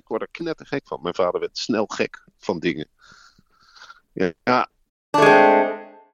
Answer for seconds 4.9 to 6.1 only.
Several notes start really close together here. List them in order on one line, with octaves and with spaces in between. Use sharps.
D4 A3 G#3 C4